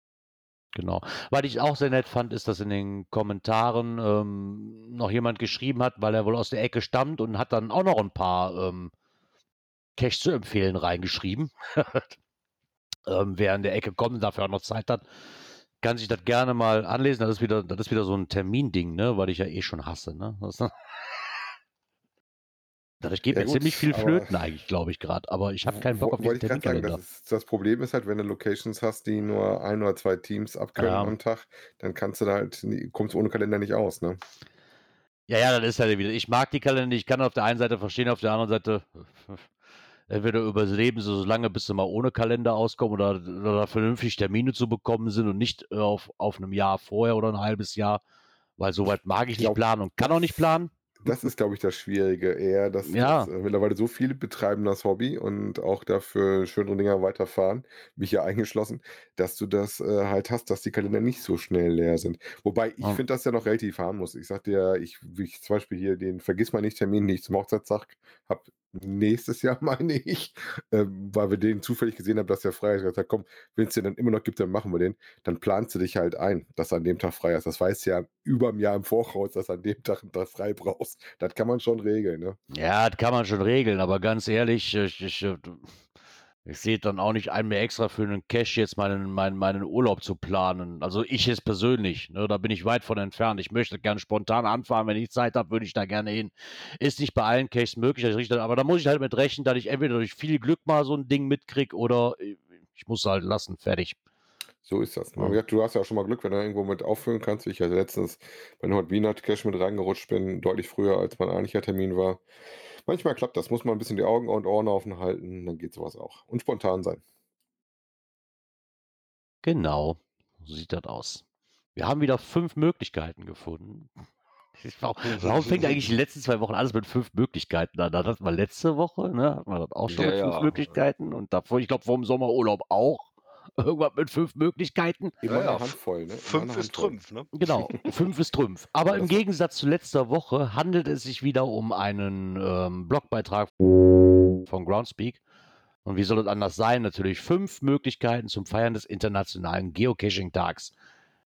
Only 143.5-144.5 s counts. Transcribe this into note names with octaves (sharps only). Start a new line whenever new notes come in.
F#2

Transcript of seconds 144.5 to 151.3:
von Groundspeak. Und wie soll es anders sein? Natürlich fünf Möglichkeiten zum Feiern des internationalen Geocaching-Tags,